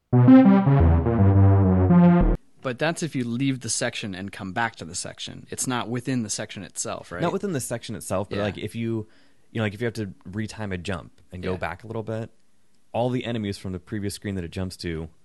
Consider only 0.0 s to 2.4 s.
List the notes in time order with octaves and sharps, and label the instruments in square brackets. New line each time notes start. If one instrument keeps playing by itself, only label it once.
[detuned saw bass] B2
C4
G3
C#3
E2
A#2
G2
G2
F#2
F3
D#1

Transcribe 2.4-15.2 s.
But that's if you leave the section and come back to the section. It's not within the section itself, right? not within the section itself but Yeah. like if you you know like if you have to retime a jump and go Yeah. back a little bit all the enemies from the previous screen that it jumps to